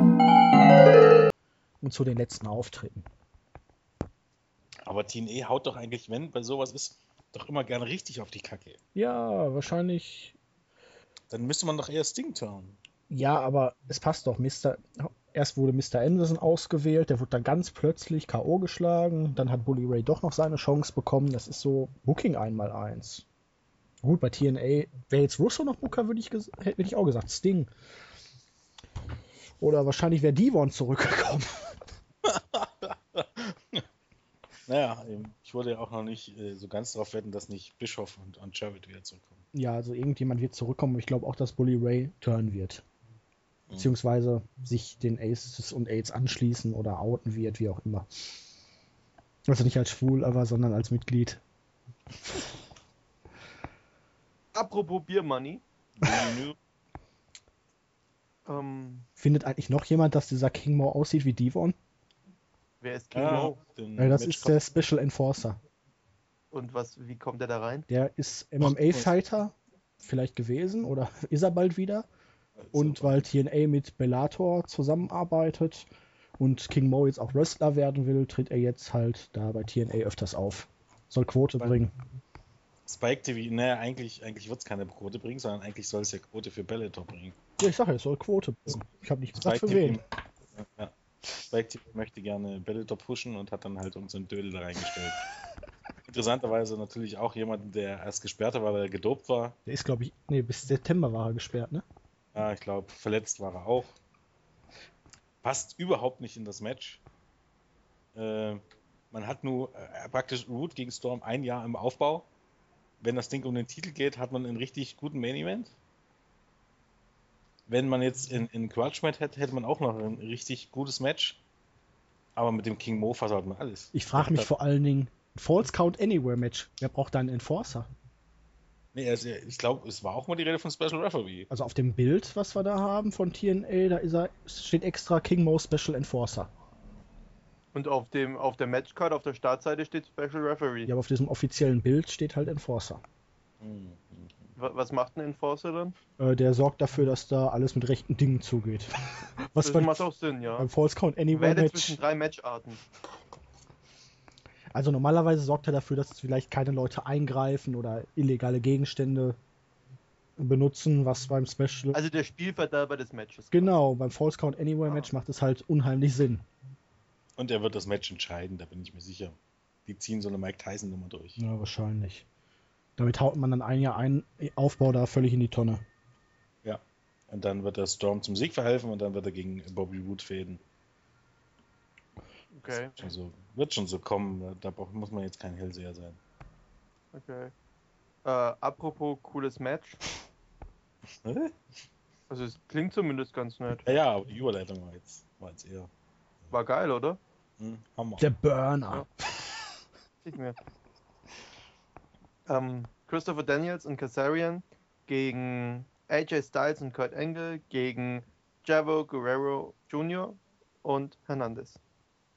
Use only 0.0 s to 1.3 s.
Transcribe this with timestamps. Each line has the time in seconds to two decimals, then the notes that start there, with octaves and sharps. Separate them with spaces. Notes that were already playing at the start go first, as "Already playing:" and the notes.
Already playing: F3 A#3 C#4
0.20 G5
0.28 G#5
0.36 G5
0.53 D#3 G#3 C#4 F#5
0.61 F5
0.69 C#5
0.78 C5
0.86 A4
0.94 A#4
1.02 B4
1.10 A#4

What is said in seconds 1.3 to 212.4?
und zu den letzten Auftritten. Aber Team E haut doch eigentlich, wenn bei sowas ist, doch immer gerne richtig auf die Kacke. Ja, wahrscheinlich. Dann müsste man doch eher Sting turnen. Ja, aber es passt doch. Mr. Erst wurde Mr. Anderson ausgewählt, der wurde dann ganz plötzlich K.O. geschlagen. Dann hat Bully Ray doch noch seine Chance bekommen. Das ist so Booking einmal eins. Gut, bei TNA wäre jetzt Russo noch Booker, würde ich, hätte ich auch gesagt. Sting. Oder wahrscheinlich wäre Devon zurückgekommen. Naja, ich wollte ja auch noch nicht äh, so ganz darauf wetten, dass nicht Bischof und, und Jarrett wieder zurückkommen. Ja, also irgendjemand wird zurückkommen. Ich glaube auch, dass Bully Ray turn wird. Beziehungsweise sich den Aces und Aids anschließen oder outen wird, wie auch immer. Also nicht als schwul, aber sondern als Mitglied. Apropos Beer Money. Nö, Ähm, Findet eigentlich noch jemand, dass dieser King Mo aussieht wie Devon? Wer ist King Ja, Mo? das Match- ist der Special Enforcer. Und was, wie kommt er da rein? Der ist MMA-Fighter, vielleicht gewesen oder ist er bald wieder. Und weil TNA mit Bellator zusammenarbeitet und King Mo jetzt auch Wrestler werden will, tritt er jetzt halt da bei TNA öfters auf. Soll Quote bringen. Spike TV, naja, eigentlich, eigentlich wird es keine Quote bringen, sondern eigentlich soll es ja Quote für Bellator bringen. Ja, ich sag ja, es soll Quote bringen. Ich habe nicht gesagt, Spike für wen. TV, ja, Spike TV möchte gerne Bellator pushen und hat dann halt unseren Dödel da reingestellt. Interessanterweise natürlich auch jemanden, der erst gesperrt war, weil er gedopt war. Der ist, glaube ich, nee, bis September war er gesperrt, ne? Ja, ich glaube, verletzt war er auch. Passt überhaupt nicht in das Match. Äh, man hat nur äh, praktisch Root gegen Storm ein Jahr im Aufbau. Wenn das Ding um den Titel geht, hat man einen richtig guten Main Event. Wenn man jetzt in, in Grudge Match hätte, hätte man auch noch ein richtig gutes Match. Aber mit dem King Mo versaut man alles. Ich frage mich vor allen Dingen, False Count Anywhere Match. Wer braucht da einen Enforcer? Nee, also ich glaube, es war auch mal die Rede von Special Referee. Also auf dem Bild, was wir da haben von TNA, da er, steht extra King Mo Special Enforcer. Und auf dem auf der Matchcard auf der Startseite steht Special Referee. Ja, aber auf diesem offiziellen Bild steht halt Enforcer. Wa- Was macht ein Enforcer dann? Äh, der sorgt dafür, dass da alles mit rechten Dingen zugeht. Was Das beim, macht auch Sinn, ja. beim False Count Anywhere Match. zwischen drei Matcharten. Also normalerweise sorgt er dafür, dass vielleicht keine Leute eingreifen oder illegale Gegenstände benutzen, was beim Special. Also der Spielverderber des Matches. genau, beim False Count Anywhere Match macht es halt unheimlich Sinn. Und er wird das Match entscheiden, da bin ich mir sicher. Die ziehen so eine Mike Tyson-Nummer durch. Ja, wahrscheinlich. Damit haut man dann ein Jahr ein Aufbau da völlig in die Tonne. Ja. Und dann wird der Storm zum Sieg verhelfen und dann wird er gegen Bobby Wood fäden. Okay, Wird schon so, wird schon so kommen. Da muss man jetzt kein Hellseher sein. okay. Äh, apropos cooles Match. Also es klingt zumindest ganz nett. Ja, ja, aber die Überleitung war jetzt, war jetzt eher War geil, oder? Hm, Hammer. Der Burner. Sieht mir. Ähm, Christopher Daniels und Kazarian gegen AJ Styles und Kurt Angle gegen Javo Guerrero Jr. und Hernandez.